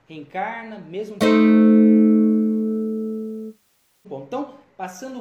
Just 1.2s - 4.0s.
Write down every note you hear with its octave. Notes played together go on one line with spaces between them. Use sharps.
A3 D#4 C5